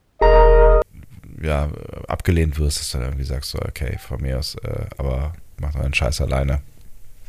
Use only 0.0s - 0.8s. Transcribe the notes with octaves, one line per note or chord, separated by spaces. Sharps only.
E1 G#4 A#4 D#5 A#5